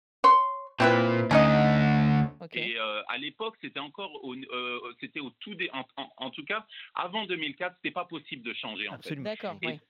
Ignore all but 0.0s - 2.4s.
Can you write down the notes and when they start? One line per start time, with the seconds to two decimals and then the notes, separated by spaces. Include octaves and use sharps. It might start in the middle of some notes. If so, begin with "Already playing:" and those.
0.24 C#5 C6
0.80 A#2 C4 E4 B4
1.31 D2 D3 C#4 D#4 D#5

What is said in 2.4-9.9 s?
Et euh, à l'époque, c'était encore, au, euh, c'était au tout dé, en, en- en tout cas, avant 2004, c'était pas possible de changer, en Absolument. D'accord, fait.